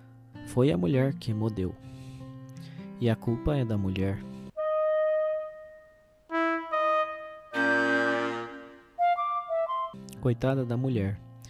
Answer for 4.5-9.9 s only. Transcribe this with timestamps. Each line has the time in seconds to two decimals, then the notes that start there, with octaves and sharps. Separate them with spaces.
4.58 D#5
6.32 E4
6.72 D#5
7.54 A#2 C#4 D5 G6
8.99 F5
9.17 D6
9.49 E5
9.68 C6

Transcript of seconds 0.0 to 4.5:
Foi a mulher que mo deu. E a culpa é da mulher.